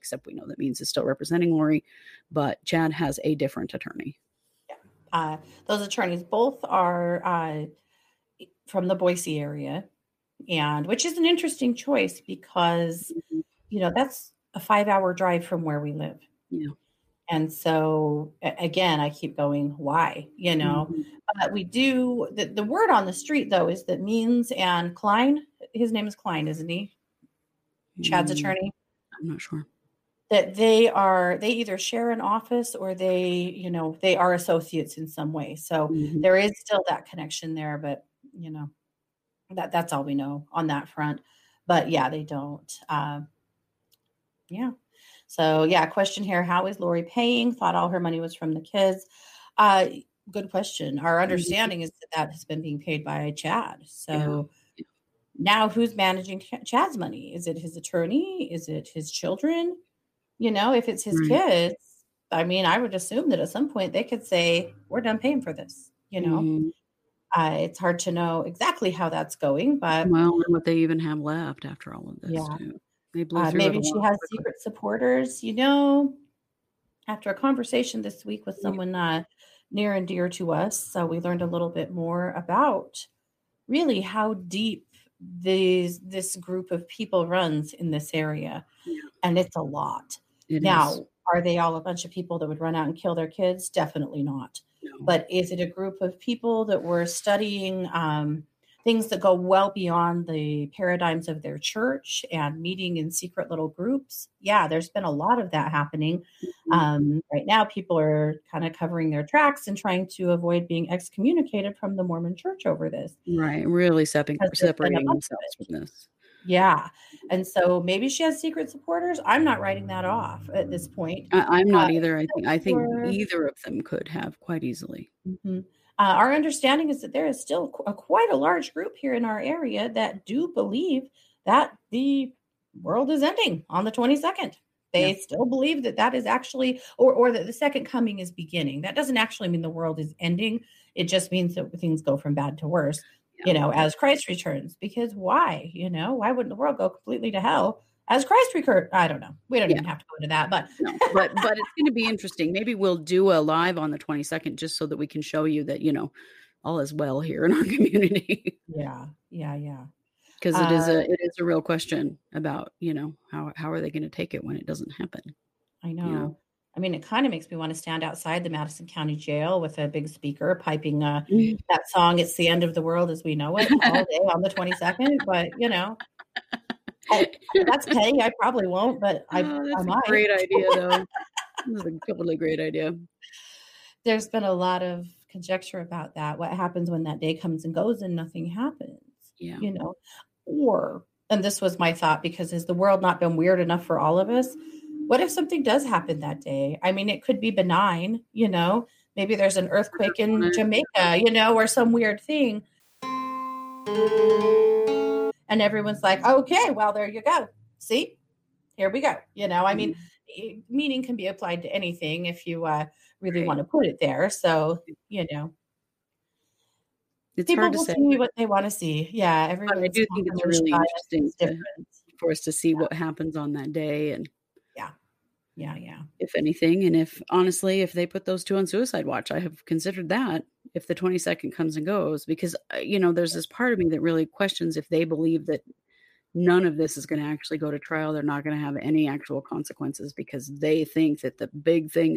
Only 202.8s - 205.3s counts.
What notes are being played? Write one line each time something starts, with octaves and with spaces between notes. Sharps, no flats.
C4
G#3
A3
A3
G#3
G#3
A3
C#4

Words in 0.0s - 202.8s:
Except we know that Means is still representing Lori, but Chad has a different attorney. Uh, those attorneys both are uh, from the Boise area, and which is an interesting choice because you know that's a five-hour drive from where we live. Yeah. And so again, I keep going, why? You know, Mhm. uh, we do the, the word on the street though is that Means and Klein, his name is Klein, isn't he? Chad's Mm, attorney. I'm not sure. That they are they either share an office or they, you know, they are associates in some way. So Mhm. there is still that connection there, but you know, that that's all we know on that front. But yeah, they don't. Uh, yeah. So yeah, question here: How is Lori paying? Thought all her money was from the kids. Uh, good question. Our understanding is that that has been being paid by Chad. So Yeah. now, who's managing Chad's money? Is it his attorney? Is it his children? You know, if it's his Right. kids, I mean, I would assume that at some point they could say, "We're done paying for this." You know, Mhm. uh, it's hard to know exactly how that's going, but Well, and what they even have left after all of this. Yeah. too. They blew uh, maybe she has quickly. secret supporters. You know, after a conversation this week with someone uh, near and dear to us, so we learned a little bit more about really how deep these this group of people runs in this area, Yeah. and it's a lot. It now, is. are they all a bunch of people that would run out and kill their kids? Definitely not. No. But is it a group of people that were studying um, things that go well beyond the paradigms of their church and meeting in secret little groups? Yeah, there's been a lot of that happening. Mm-hmm. Um, right now, people are kind of covering their tracks and trying to avoid being excommunicated from the Mormon church over this. right, really separating, Because there's been a separating themselves from this. Yeah. And so maybe she has secret supporters. I'm not writing that off at this point. I, I'm not Uh, either. I think I think either of them could have quite easily. Mhm. Uh, our understanding is that there is still a, quite a large group here in our area that do believe that the world is ending on the 22nd. They Yeah. still believe that that is actually, or, or that the second coming is beginning. That doesn't actually mean the world is ending. It just means that things go from bad to worse, you know, as Christ returns. Because why? You know, why wouldn't the world go completely to hell as Christ returns? I don't know. We don't even have to go into that, but No, but but it's going to be interesting. Maybe we'll do a live on the 22nd just so that we can show you that you know all is well here in our community yeah, yeah, yeah. because it is Uh, a it is a real question about you know how how are they going to take it when it doesn't happen. I know. know? I mean, it kind of makes me want to stand outside the Madison County Jail with a big speaker piping uh, Mm. that song, It's the End of the World as We Know It, all day on the 22nd. But, you know, I, that's petty. I probably won't, but I, Oh, I that's a great idea, though. This is a totally great idea. There's been a lot of conjecture about that. What happens when that day comes and goes and nothing happens? Yeah. you know or and this was my thought because has the world not been weird enough for all of us what if something does happen that day i mean it could be benign you know maybe there's an earthquake in jamaica you know or some weird thing